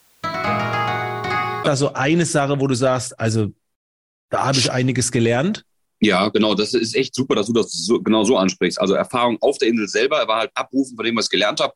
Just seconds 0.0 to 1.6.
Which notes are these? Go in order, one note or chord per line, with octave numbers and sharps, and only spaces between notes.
E4
F#4
A#2 G#3 G#4
A#4
G#4
F#4
F#4
G#4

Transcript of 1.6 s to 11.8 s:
da so eine Sache, wo du sagst, also da habe ich einiges gelernt. Ja, genau. Das ist echt super, dass du das so, genau so ansprichst. Also Erfahrung auf der Insel selber war halt abrufen von dem, was ich gelernt habe,